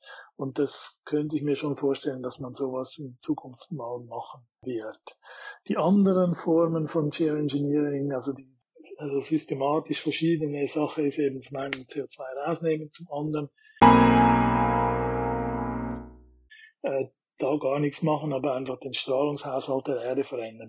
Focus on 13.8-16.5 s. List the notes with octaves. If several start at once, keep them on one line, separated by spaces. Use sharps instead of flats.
B1 A#3 C4 G#5 A#5 B5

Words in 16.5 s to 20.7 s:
äh, da gar nichts machen, aber einfach den Strahlungshaushalt der Erde verändern.